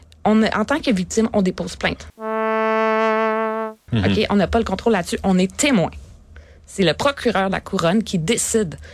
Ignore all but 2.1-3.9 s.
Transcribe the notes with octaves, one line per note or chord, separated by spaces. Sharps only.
A3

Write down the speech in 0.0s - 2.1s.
on, en tant que victime, on dépose plainte.